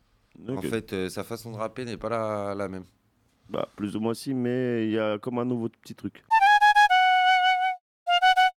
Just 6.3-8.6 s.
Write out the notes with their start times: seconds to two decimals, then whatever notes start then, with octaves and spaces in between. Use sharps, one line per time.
6.31 A5
6.40 G5
6.47 G#5
6.61 G#5
6.75 G#5
6.90 F#5
8.07 F5
8.21 F#5
8.36 F#5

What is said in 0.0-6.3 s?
En fait, sa façon de rapper n'est pas la, la même. Bah, plus ou moins si, mais il y a comme un nouveau petit truc.